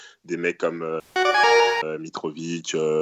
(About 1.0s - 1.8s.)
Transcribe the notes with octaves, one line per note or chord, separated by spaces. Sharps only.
F#4
D5
G#5
A#4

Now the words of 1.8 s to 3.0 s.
Mitrovic,